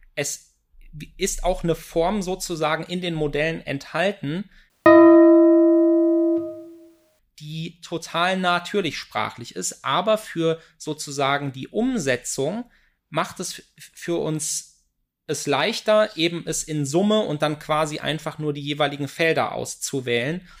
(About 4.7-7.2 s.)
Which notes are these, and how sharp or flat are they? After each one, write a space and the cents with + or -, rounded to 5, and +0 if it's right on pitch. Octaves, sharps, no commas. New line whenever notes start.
E4 +25 D#5 +0